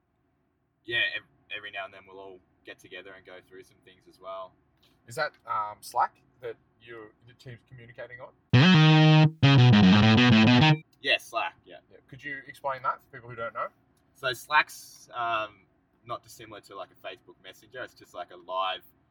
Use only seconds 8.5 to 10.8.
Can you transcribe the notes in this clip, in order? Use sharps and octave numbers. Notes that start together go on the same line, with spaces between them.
B2
F#3
D#3
C#3
B2
G#2
F#2
G#2
A2
B2
A2
B2
D#3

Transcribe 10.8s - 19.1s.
Yeah, Slack, yeah. Yeah. Could you explain that for people who don't know? So Slack's um, not dissimilar to like a Facebook Messenger. It's just like a live